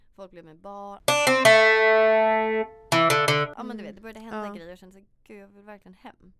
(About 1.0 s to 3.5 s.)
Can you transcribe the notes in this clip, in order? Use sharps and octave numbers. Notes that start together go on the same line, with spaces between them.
D4
C4
A3
E3
D3
D3